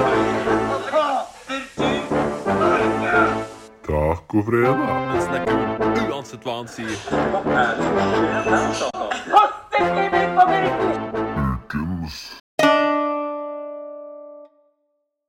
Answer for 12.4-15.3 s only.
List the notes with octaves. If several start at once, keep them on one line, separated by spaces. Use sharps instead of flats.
D4 D#5